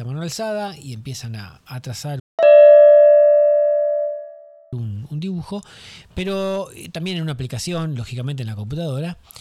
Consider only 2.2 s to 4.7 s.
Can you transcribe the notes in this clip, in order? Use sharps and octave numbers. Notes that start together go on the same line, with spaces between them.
D5 E5